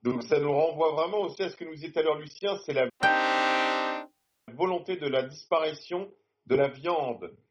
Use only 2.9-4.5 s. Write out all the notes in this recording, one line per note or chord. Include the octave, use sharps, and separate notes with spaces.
C4 D4 D#4 G4 G5